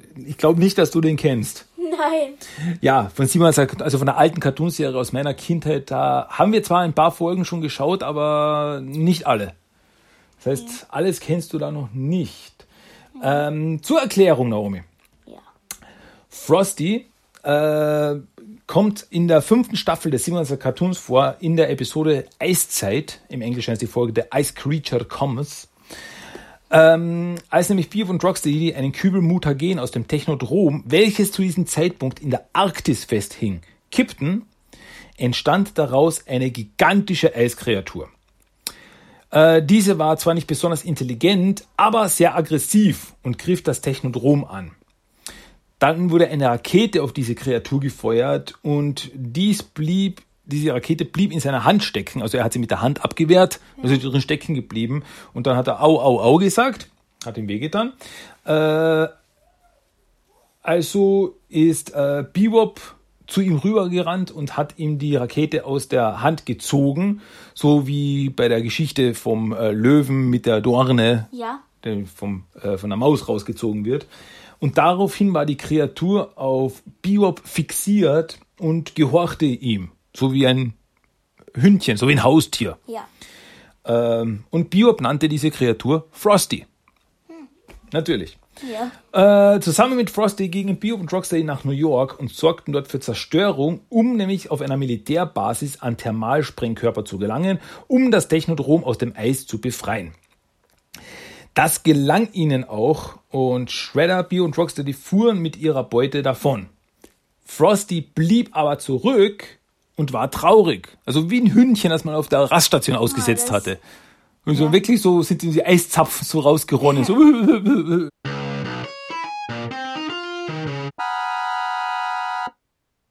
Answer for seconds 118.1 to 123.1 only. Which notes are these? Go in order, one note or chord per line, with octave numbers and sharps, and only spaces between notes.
C#2
B1
C#5
E4
G#5
A#2
C4
D#4
F4
D#3
C#3
F#5 G#5 A#5 B5 D#6 F6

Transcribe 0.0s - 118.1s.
ich glaube nicht, dass du den kennst. Nein. Ja, von Simons, also von der alten Cartoonserie aus meiner Kindheit, da haben wir zwar ein paar Folgen schon geschaut, aber nicht alle. Das heißt, alles kennst du da noch nicht. Ähm, zur Erklärung, Naomi. Ja. Frosty äh, kommt in der fünften Staffel des Simonser Cartoons vor, in der Episode Eiszeit. Im Englischen heißt die Folge The Ice Creature Comes. Ähm, als nämlich Beef und Rocksteady einen Kübel Mutagen aus dem Technodrom, welches zu diesem Zeitpunkt in der Arktis festhing, kippten, entstand daraus eine gigantische Eiskreatur. Äh, diese war zwar nicht besonders intelligent, aber sehr aggressiv und griff das Technodrom an. Dann wurde eine Rakete auf diese Kreatur gefeuert und dies blieb, diese Rakete blieb in seiner Hand stecken. Also er hat sie mit der Hand abgewehrt, also drin stecken geblieben. Und dann hat er au, au, au gesagt, hat ihm wehgetan. Äh, also ist äh, Bebop zu ihm rübergerannt und hat ihm die Rakete aus der Hand gezogen, so wie bei der Geschichte vom äh, Löwen mit der Dorne Ja. der vom, äh, von der Maus rausgezogen wird. Und daraufhin war die Kreatur auf Biop fixiert und gehorchte ihm, so wie ein Hündchen, so wie ein Haustier. Ja. Ähm, und Biop nannte diese Kreatur Frosty. Natürlich. Ja. Äh, zusammen mit Frosty gingen Biop und Rocksteady nach New York und sorgten dort für Zerstörung, um nämlich auf einer Militärbasis an Thermalsprengkörper zu gelangen, um das Technodrom aus dem Eis zu befreien. Das gelang ihnen auch und Shredder, Bio und Rocksteady fuhren mit ihrer Beute davon. Frosty blieb aber zurück und war traurig. Also wie ein Hündchen, das man auf der Raststation ausgesetzt das- hatte. Und so wirklich so sind die Eiszapfen so rausgeronnen. So.